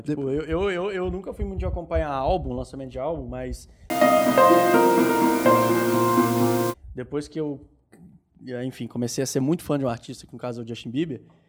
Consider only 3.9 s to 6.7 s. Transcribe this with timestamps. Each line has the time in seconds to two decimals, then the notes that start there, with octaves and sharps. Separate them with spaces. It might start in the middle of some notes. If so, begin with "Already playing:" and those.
Already playing: C2 D#5 F5
4.01 C2 D#5
4.26 C2
4.38 C5
4.50 F3
4.74 C2 A#4
4.98 C2
5.09 A#4
5.22 C2
5.45 A#2 C5
5.69 F3
5.93 A#2
6.17 A#2
6.40 A#2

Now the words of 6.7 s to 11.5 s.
depois que eu e aí, enfim, comecei a ser muito fã de um artista, que no caso é o Justin Bieber,